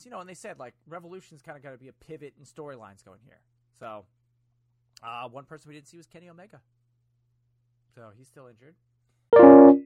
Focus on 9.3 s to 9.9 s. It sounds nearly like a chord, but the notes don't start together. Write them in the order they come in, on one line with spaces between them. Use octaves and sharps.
A#4 D5 F4 C#4